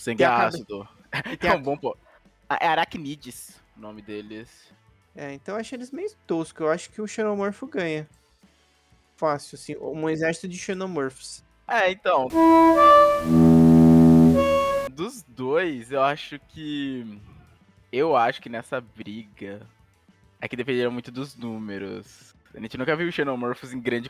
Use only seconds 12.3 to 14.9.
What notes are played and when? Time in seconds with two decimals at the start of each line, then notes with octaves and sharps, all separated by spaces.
12.33 E4
12.75 D5
13.19 E2
14.35 C#5